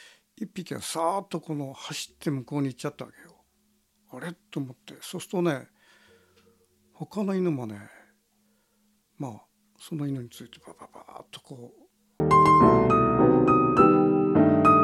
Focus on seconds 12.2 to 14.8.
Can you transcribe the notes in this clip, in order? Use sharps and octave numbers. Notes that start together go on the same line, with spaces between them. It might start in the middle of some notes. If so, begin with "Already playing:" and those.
Already playing: D#2 D#3 G3 D#4 A4
C6
C6
C2 B2 A3 E4 A4
D#6
C3 D#3 F#3 B3
D#6
D#3 G3 B3 E6
G2 D#3 A3 D#4
D#6